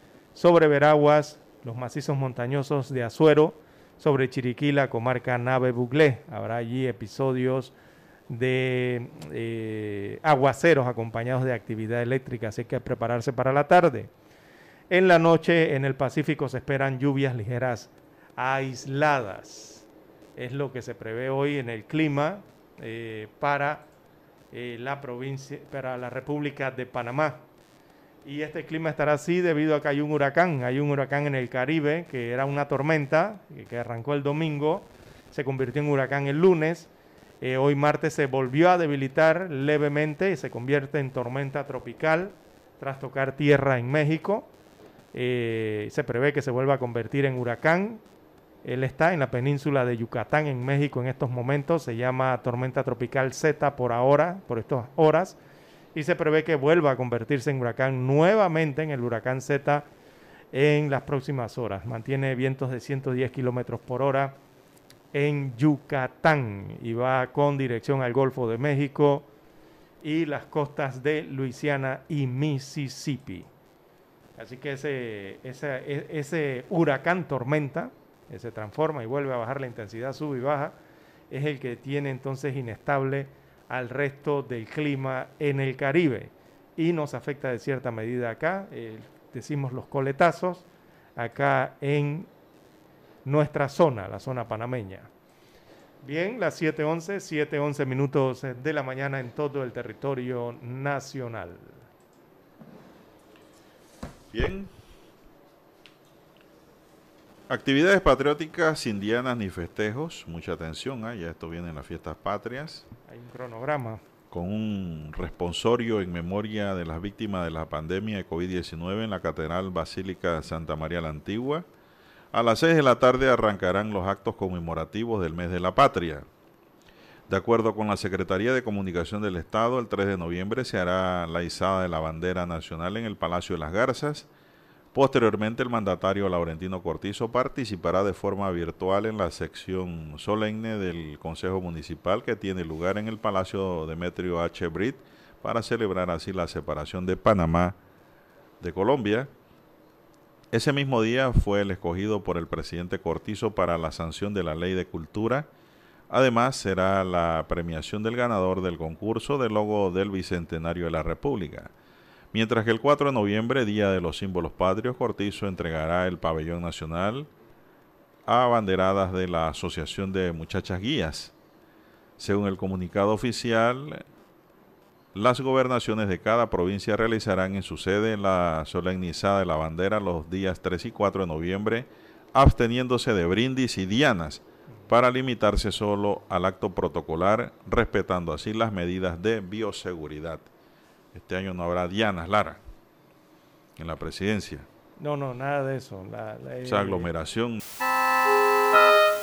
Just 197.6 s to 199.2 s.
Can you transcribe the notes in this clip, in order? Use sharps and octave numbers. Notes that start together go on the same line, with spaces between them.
C4 A5 B5
G#4
D#5 E6 F6